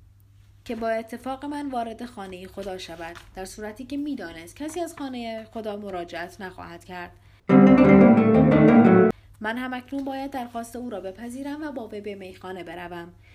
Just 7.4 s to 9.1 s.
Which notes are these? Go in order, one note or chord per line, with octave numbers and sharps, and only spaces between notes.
D3 G3 C4
D2 C4
D4
D3 G3 C4
A2 A#3
A3
D#2 C4
D#3 A3 D4
A2 A#3
F#3 A3